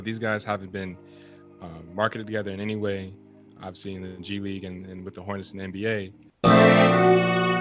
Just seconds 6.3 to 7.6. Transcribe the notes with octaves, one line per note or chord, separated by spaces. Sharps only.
A#1 A3 C4 E5
F#4